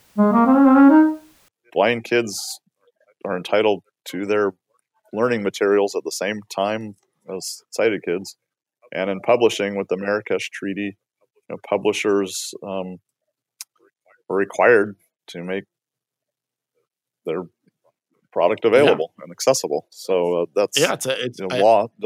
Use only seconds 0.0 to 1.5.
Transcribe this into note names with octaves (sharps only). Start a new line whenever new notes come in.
G#3
A#3
C4
C#4
C4
C#4
D#4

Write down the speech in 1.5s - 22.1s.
blind kids are entitled to their learning materials at the same time as sighted kids. And in publishing with the Marrakesh Treaty, you know, publishers um, were required to make their product available and accessible. So uh, that's Yeah, it's a, it's you know, I- law.